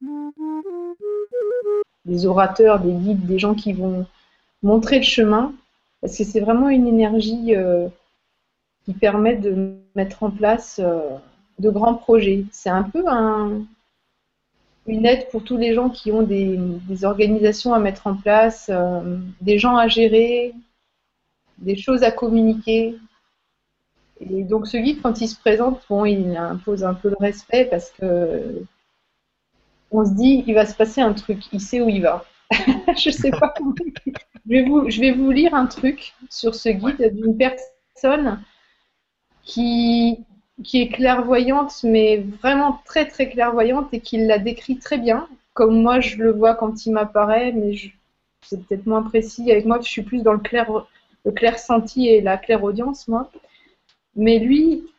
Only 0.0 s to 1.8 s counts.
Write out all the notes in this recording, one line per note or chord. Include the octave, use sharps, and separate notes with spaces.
C4
D4
D#4
G4
F4
G#4
B4
G#4
B4
G#4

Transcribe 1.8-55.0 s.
orateurs, des guides, des gens qui vont montrer le chemin, parce que c'est vraiment une énergie euh, qui permet de mettre en place euh, de grands projets. C'est un peu une aide pour tous les gens qui ont des, organisations à mettre en place, euh, des gens à gérer, des choses à communiquer. Et donc ce guide, quand il se présente, bon, il impose un peu le respect parce que on se dit, il va se passer un truc, il sait où il va. je sais pas comment. Je vais, vous, je vais vous lire un truc sur ce guide d'une personne qui, qui est clairvoyante, mais vraiment très très clairvoyante et qui l'a décrit très bien, comme moi je le vois quand il m'apparaît, mais c'est peut-être moins précis. Avec moi, je suis plus dans le clair, le clair senti et la claire audience, moi. Mais lui,